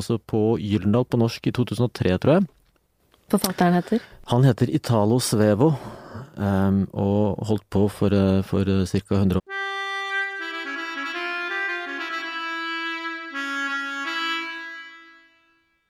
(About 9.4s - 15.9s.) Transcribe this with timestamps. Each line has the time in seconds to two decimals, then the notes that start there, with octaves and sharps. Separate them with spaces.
9.49 G4
10.40 E4
10.52 E4
10.65 C#4
10.77 E4
10.96 C#4
11.04 E4
11.14 F4
11.50 G4
11.68 F4
11.87 C#4
11.99 E4
12.11 E4
12.23 E4
13.33 C#4
13.69 C#4
14.05 E4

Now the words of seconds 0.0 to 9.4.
også på Gyldendal på norsk i 2003, tror jeg. Forfatteren heter? Han heter Italo Svevo, um, og holdt på for, eh, for ca. 100